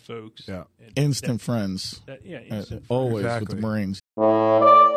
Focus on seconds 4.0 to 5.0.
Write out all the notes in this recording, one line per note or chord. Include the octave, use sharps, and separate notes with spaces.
A2
D5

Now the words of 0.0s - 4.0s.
folks. Yeah. And Instant friends. that- yeah, Uh, instant always with Exactly. the Marines,